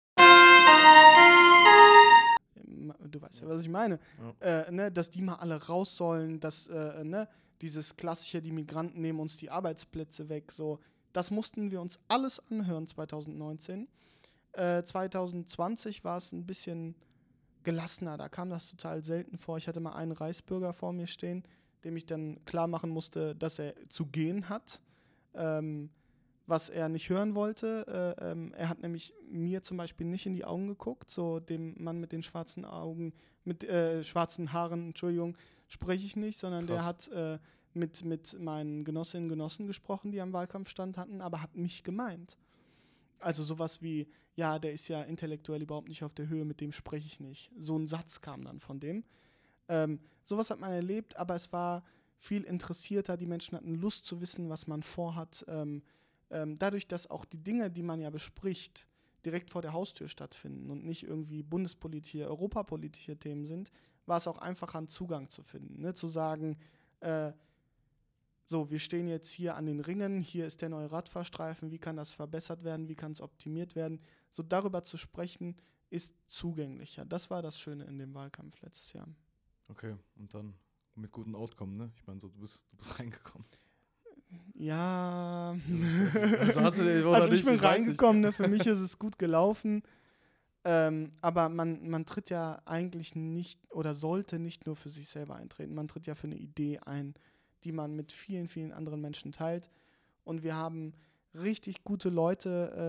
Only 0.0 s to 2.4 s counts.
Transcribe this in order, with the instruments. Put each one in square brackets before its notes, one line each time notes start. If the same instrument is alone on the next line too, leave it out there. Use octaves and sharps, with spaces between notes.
[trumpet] F4 [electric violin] C5
[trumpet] D#4 [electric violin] A#5
[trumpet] F4 [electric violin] C6
[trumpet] G#4 [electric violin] A#5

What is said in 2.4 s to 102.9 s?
ähm, du weißt ja, was ich meine, äh, ne, dass die mal alle raus sollen, dass äh, ne, dieses klassische, die Migranten nehmen uns die Arbeitsplätze weg, so, das mussten wir uns alles anhören 2019. Äh, 2020 war es ein bisschen gelassener, da kam das total selten vor. Ich hatte mal einen Reichsbürger vor mir stehen, dem ich dann klar machen musste, dass er zu gehen hat, ähm, was er nicht hören wollte. Äh, ähm, er hat nämlich mir zum Beispiel nicht in die Augen geguckt, so dem Mann mit den schwarzen Augen, mit äh, schwarzen Haaren, Entschuldigung, spreche ich nicht, sondern der Krass. hat äh, mit, mit meinen Genossinnen und Genossen gesprochen, die am Wahlkampfstand hatten, aber hat mich gemeint. Also sowas wie, ja, der ist ja intellektuell überhaupt nicht auf der Höhe, mit dem spreche ich nicht. So ein Satz kam dann von dem. Ähm, sowas hat man erlebt, aber es war viel interessierter. Die Menschen hatten Lust zu wissen, was man vorhat. Ähm, ähm, dadurch, dass auch die Dinge, die man ja bespricht, direkt vor der Haustür stattfinden und nicht irgendwie bundespolitische, europapolitische Themen sind, war es auch einfacher, einen Zugang zu finden. Ne? Zu sagen, äh, so, wir stehen jetzt hier an den Ringen, hier ist der neue Radfahrstreifen, wie kann das verbessert werden, wie kann es optimiert werden. So darüber zu sprechen, ist zugänglicher. Das war das Schöne in dem Wahlkampf letztes Jahr. Okay, und dann mit gutem Outcome, ne? Ich meine, so, du bist, du bist reingekommen. Ja, Also hast du den, oder also ich nicht? bin nicht. reingekommen, ne? für mich ist es gut gelaufen. Ähm, aber man, man tritt ja eigentlich nicht oder sollte nicht nur für sich selber eintreten. Man tritt ja für eine Idee ein, die man mit vielen, vielen anderen Menschen teilt. Und wir haben richtig gute Leute